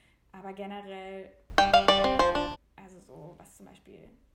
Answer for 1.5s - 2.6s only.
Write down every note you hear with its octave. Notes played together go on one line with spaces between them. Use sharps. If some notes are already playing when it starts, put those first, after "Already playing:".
G3 G5
G3 F5
G3 D5
C4
F3 C5
D4